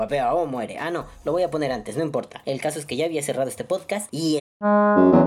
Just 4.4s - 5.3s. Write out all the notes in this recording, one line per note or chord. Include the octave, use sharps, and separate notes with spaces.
G#3
F#2
E2 F#3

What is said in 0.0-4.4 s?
vapea o muere. Ah, no, lo voy a poner antes, no importa. El caso es que ya había cerrado este podcast y